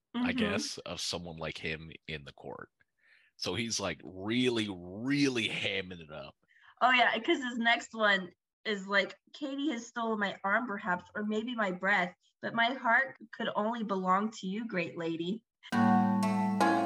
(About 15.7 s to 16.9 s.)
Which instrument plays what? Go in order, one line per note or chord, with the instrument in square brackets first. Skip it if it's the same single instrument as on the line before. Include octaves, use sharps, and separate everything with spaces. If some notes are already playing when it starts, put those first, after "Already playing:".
[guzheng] A2 F#4 [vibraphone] G3 A5 [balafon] A#3
[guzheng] A3
[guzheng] C4 F4 [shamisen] C#4 [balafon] E4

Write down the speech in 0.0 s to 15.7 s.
I Mhm. guess, of someone like him in the court. So he's like really, really hamming it up. Oh, yeah, because his next one is like, Katie has stolen my arm, perhaps, or maybe my breath, but my heart could only belong to you, great lady.